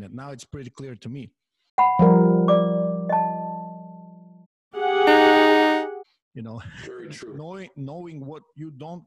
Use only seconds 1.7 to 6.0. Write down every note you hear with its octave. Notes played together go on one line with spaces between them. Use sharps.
F#5 B5
F3 G3 A#4
D5 D6
D#5 A5
G4 G#4 F#5
D#4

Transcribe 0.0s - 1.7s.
it. Now it's pretty clear to me.